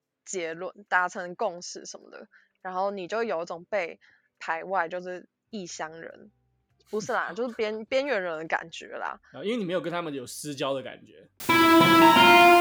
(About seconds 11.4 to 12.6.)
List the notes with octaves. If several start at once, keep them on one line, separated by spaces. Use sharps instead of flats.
E4
E4
A#5
F4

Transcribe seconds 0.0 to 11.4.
结论、达成共识什么的，然后你就有一种被排外，就是异乡人，不是啦，就是边 边缘人的感觉啦。啊，因为你没有跟他们有私交的感觉。